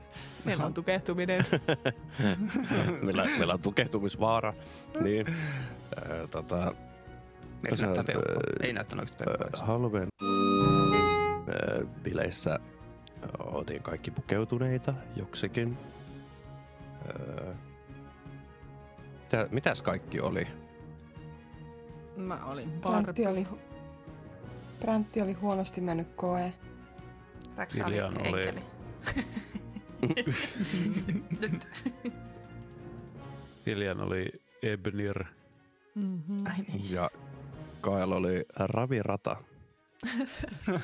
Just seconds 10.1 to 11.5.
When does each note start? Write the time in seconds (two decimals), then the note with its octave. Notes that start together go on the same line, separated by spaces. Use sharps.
10.22 G2 A#3 D#6
10.59 A#1 C#3 E3
10.92 F2 G#4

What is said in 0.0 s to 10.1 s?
Meillä on tukehtuminen. meillä, meillä on tukehtumisvaara. Niin, äh, tota, Meillä Tosiaan, näyttää peukkoa. ö, Ei näyttänyt oikeasti peukkoa. äh, Halloween